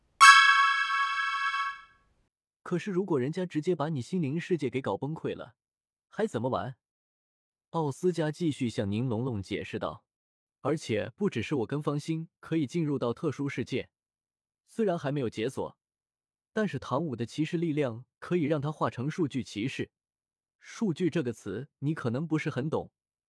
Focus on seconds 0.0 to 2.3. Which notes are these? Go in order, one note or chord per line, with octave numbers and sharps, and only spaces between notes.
C#6 E6 G6 G#6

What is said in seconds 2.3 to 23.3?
可是，如果人家直接把你心灵世界给搞崩溃了，还怎么玩？奥斯加继续向宁龙龙解释道：“而且，不只是我跟方心可以进入到特殊世界。”虽然还没有解锁，但是唐舞的骑士力量可以让他化成数据骑士。数据这个词你可能不是很懂，